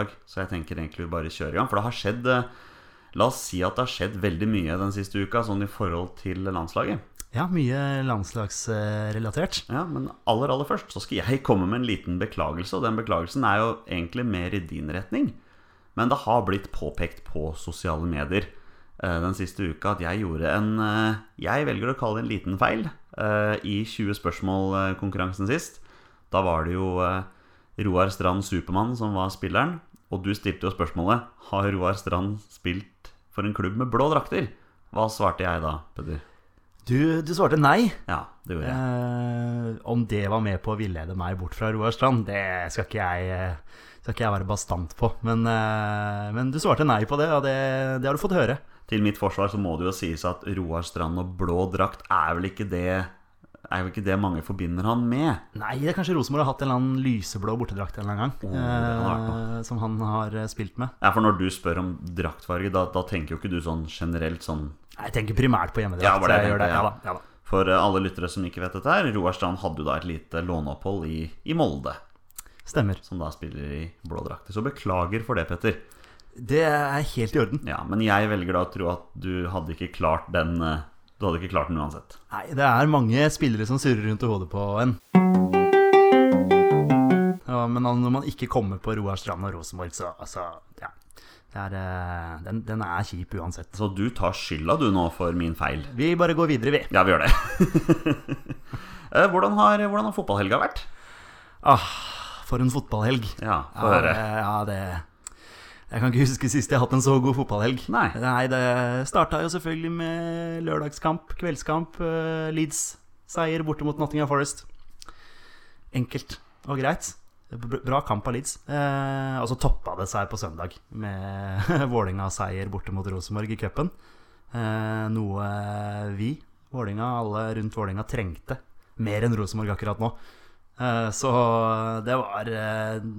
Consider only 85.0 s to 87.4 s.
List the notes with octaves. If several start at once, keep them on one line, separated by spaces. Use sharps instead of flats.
F#3
F#2
G4
G4
G4
C4
F#2
G4
D2
C3
F#3